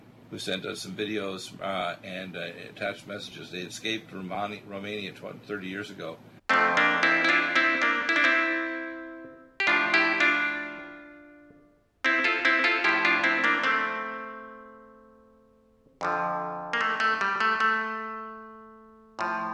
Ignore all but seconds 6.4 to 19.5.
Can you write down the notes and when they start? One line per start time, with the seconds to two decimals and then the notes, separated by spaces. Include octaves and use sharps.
6.49 F2 D3 F3 A3 C4
6.77 A#3 D4
7.03 C4 E4
7.24 E4
7.29 D4 F4
7.56 C4 E4
7.82 A#3 D4
8.09 E4
8.16 D4
8.24 C4 E4
9.60 G4
9.67 A2 F3 D4 F4
9.94 E4 G4
10.20 D4 F4
12.05 C4 E4
12.24 F4 A4
12.45 C4 E4
12.64 F4 A4
12.84 A2 F3 E4 G4
13.05 D4 F4
13.24 C4 E4
13.44 A#3 D4
13.64 A3 C4
16.01 F2 D3 F3
16.73 A#3
16.81 A3
17.00 A3
17.21 G3
17.40 A3
17.60 A3
19.19 A2 F3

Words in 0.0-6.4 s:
who sent us some videos uh, and uh, attached messages. They escaped Romania, Romania 20, 30 years ago